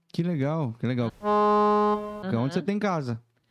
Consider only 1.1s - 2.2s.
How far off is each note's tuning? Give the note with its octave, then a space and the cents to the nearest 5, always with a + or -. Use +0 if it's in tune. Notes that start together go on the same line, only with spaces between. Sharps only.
G#3 +10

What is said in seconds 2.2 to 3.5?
Uhum. Onde você tem casa?